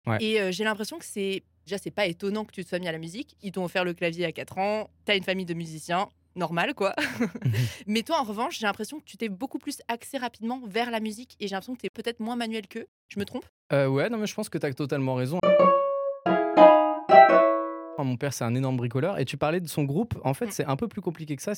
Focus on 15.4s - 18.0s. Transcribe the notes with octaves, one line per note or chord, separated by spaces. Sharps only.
D5
C#5
E4 G#4 F5
D#4 F5 G#5 B5
G4 E5 G5
E4 B4 C#5 E5